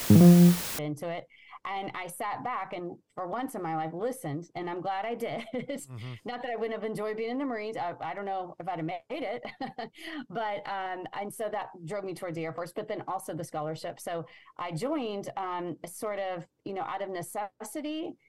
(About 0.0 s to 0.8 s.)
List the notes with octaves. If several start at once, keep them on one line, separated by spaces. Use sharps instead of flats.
G#2
E3
F3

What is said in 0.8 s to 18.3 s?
into it. And i sat back and for once in my life listened and i'm glad i did. Mm-hmm. not that i wouldn't have enjoyed being in the marines i, I don't know if i'd have made it. But um, and so that drove me towards the air force but then also the scholarship. So i joined um, sort of you know out of necessity